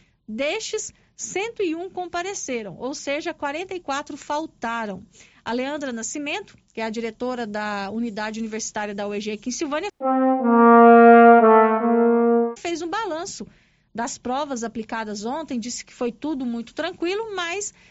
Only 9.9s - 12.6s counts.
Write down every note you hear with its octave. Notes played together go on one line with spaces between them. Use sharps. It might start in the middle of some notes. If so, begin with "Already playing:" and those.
C4
A#3
A3
A#3